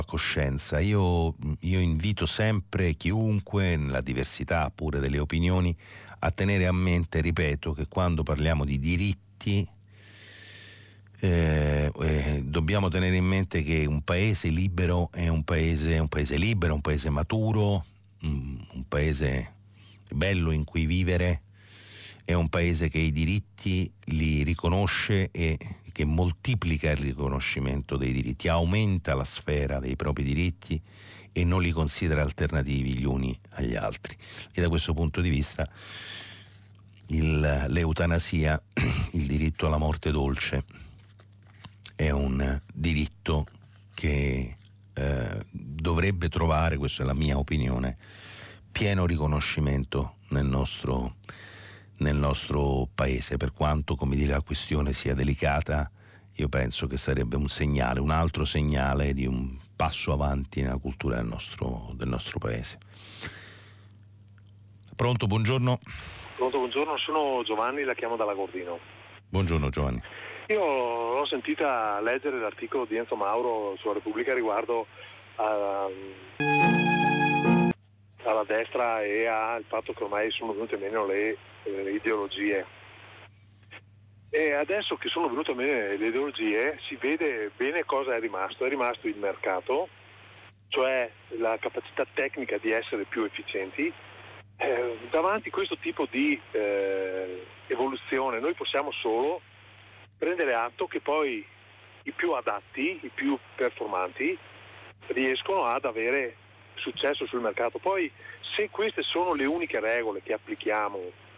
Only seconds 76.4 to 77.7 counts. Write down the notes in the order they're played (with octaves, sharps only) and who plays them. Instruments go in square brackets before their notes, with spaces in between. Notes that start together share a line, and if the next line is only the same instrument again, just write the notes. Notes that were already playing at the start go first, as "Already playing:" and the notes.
Already playing: [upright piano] D3 [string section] G#5
[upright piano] F3 A#3
D3
F3 A#3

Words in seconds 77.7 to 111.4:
alla destra e al fatto che ormai sono venute meno le, eh, le ideologie. E adesso che sono venute meno le ideologie si vede bene cosa è rimasto. È rimasto il mercato, cioè la capacità tecnica di essere più efficienti. Eh, davanti a questo tipo di eh, evoluzione noi possiamo solo prendere atto che poi i più adatti, i più performanti riescono ad avere successo sul mercato. Poi se queste sono le uniche regole che applichiamo